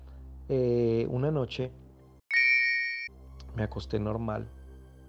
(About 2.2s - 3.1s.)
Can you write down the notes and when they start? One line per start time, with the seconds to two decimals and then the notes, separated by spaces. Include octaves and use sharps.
2.31 C#7
2.34 A#6
2.37 D7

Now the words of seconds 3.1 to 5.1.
me acosté normal